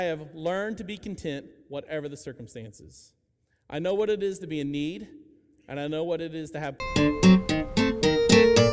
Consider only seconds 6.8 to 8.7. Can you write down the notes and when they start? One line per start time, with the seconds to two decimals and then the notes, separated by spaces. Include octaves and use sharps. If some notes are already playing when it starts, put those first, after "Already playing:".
Already playing: C5
6.96 D3
7.23 F#3 C4
7.49 D#3
7.77 A3 C4
8.03 D#3 A#4
8.29 A3 C4 A#4
8.56 A#2 D5